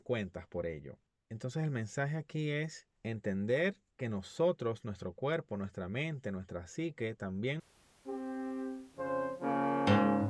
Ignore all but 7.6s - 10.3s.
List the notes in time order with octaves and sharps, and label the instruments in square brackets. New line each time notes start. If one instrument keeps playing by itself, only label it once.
[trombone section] C4 G4
F2 C#3 C5
C#3 F3 A#3
[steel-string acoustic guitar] G#2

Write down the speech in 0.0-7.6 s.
cuentas por ello. Entonces el mensaje aquí es entender que nosotros, nuestro cuerpo, nuestra mente, nuestra psique, también